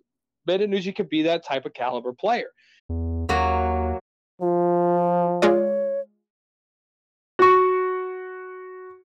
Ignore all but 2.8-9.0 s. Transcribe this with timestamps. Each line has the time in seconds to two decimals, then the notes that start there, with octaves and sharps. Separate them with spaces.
2.89 E2
3.29 D#2 F#3 A#3 F#4
4.41 F3 F4
5.42 G#3 F4 C#5 D5
7.39 F#4 C#6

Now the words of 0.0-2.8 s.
Ben DiNucci could be that type of caliber player,